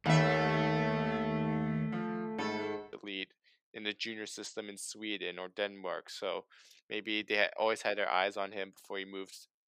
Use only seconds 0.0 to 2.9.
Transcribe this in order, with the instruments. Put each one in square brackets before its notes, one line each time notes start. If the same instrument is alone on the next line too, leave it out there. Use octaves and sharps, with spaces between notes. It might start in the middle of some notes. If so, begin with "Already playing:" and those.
[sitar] D#2 E5 [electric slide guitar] A3
[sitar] F3
G#2 A4